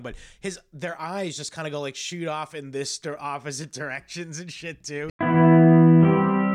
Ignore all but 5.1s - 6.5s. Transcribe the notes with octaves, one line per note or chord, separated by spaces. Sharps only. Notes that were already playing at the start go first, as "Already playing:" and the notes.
E3 B3 E4
G3 C4 G4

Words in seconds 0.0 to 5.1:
But his their eyes just kind of go like shoot off in this opposite directions and shit too.